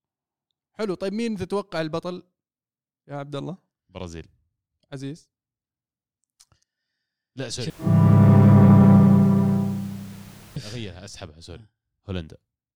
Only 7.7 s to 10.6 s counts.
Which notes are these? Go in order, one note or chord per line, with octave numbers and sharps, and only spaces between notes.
G#2 C#3 E3 G3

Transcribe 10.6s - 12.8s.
أغيرها أسحبها sorry. هولندا.